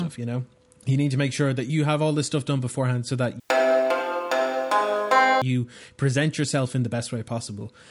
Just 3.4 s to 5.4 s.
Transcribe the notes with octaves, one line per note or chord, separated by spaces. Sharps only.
C3
F3
C3
G#3
C4